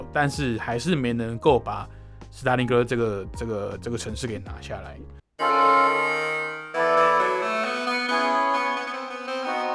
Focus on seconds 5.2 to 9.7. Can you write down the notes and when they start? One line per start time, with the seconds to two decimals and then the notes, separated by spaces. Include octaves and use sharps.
5.39 D#3 C#4 F4 A4
5.50 D3
5.60 D#3
6.74 E3 B3 E4 A4 D5
6.97 E3
7.20 F#3
7.42 A3
7.65 B3
7.87 B3
8.09 B3 C#4 E4 G#4 C#5
8.54 B3
8.77 B3
8.87 B3
8.93 C4
9.10 B3
9.27 C4
9.44 B3 C4 D#4 F#4